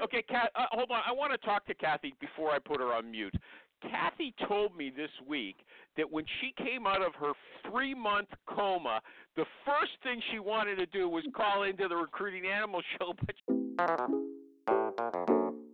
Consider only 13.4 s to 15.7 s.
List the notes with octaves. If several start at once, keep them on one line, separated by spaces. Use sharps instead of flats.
A3 C4 E4 G4 B4
F3
E3
B2
C#4 E4 G#4
A2 G4 B4 D5 G5
A#2
F2
F#2 A#3 D4 F#4 A4 C5